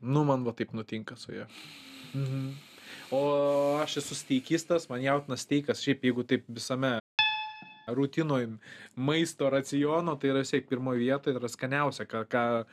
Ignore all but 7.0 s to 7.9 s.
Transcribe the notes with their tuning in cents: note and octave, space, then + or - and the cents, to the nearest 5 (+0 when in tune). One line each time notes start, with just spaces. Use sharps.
A5 -35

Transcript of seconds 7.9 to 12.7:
rutinoj maisto raciono, tai yra vis pirmoje vietoje, tai yra skaniausia, ką, ką